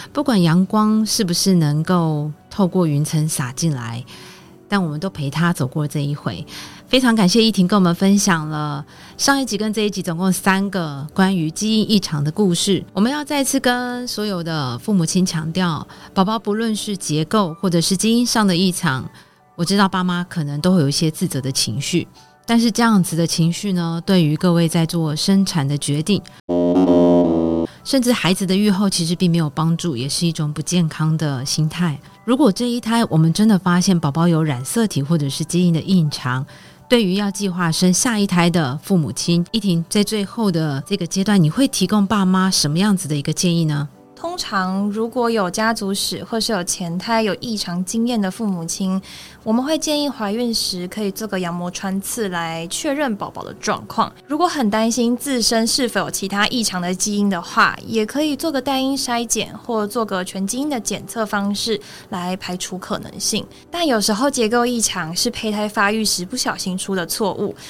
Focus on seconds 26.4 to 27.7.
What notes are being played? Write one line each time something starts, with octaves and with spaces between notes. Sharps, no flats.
F2
F#2
F2
E2